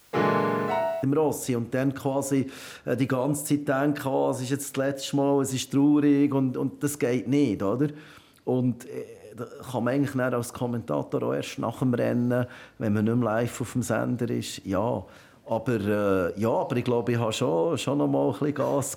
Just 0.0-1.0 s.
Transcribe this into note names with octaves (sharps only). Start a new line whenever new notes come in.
A#2 D3 E3 F#3 G#3 A#3
E5 F#5 A#5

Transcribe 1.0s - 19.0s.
dem Rossi und dann quasi äh, die ganze Zeit denken, oh, es ist jetzt das letzte Mal, es ist traurig und, und das geht nicht, oder? Und äh, da kann man eigentlich als Kommentator auch erst nach dem Rennen, wenn man nicht mehr live auf dem Sender ist, ja, aber äh, ja, aber ich glaube, ich habe schon, schon noch mal ein bisschen Gas